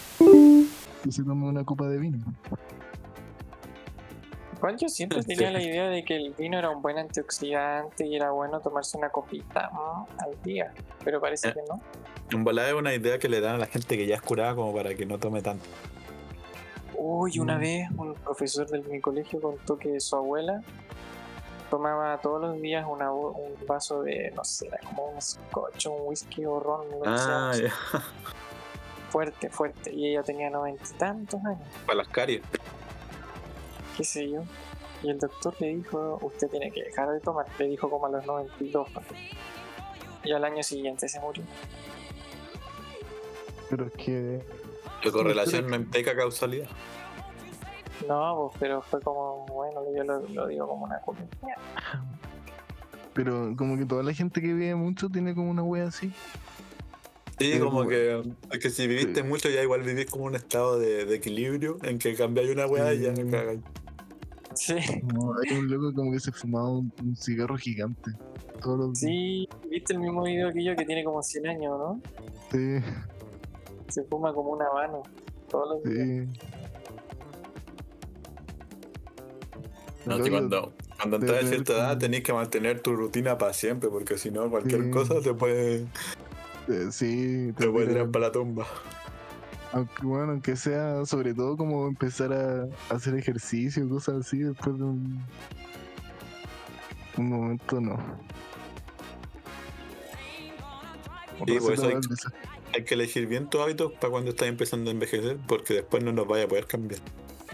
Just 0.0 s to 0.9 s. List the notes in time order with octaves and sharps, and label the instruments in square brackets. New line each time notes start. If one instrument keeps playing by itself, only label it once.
[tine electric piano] E4
G4
D4